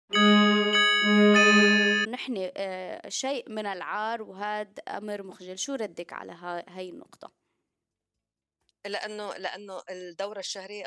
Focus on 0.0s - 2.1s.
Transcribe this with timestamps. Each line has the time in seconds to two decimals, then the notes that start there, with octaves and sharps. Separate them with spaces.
0.13 G#3 D#6 G#6 C#7 F#7
0.73 D#6 G#6 C#7 F#7
1.04 G#3
1.34 D#6 A6 D#7 F#7